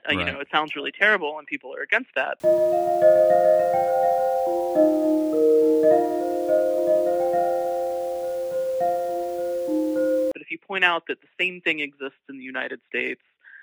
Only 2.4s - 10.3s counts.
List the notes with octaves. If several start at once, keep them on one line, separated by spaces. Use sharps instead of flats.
F4 D#5
D#5
F4 F5
F5
C5 D#5
D#5
C5 F5
D#5
C5 F5
G5
C5
F5
C5
F4
D#4 D#5
D#4
A#4
D#4
D#5
F4 F5
C5
C5 D#5
F4
D#5
C5 F5
G5
C5 F5
C5
C5
C5
C5
F4 F5
F4
C5
D#4
C5